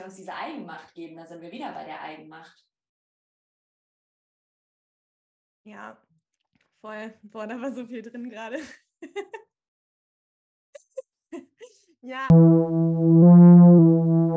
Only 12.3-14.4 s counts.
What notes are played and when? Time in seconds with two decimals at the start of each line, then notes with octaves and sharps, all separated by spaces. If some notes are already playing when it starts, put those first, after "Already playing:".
Already playing: E3
13.22 F3
13.78 E3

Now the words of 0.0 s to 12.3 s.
uns diese Eigenmacht geben, da sind wir wieder bei der Eigenmacht. Ja, voll. Boah, da war so viel drin gerade. ja,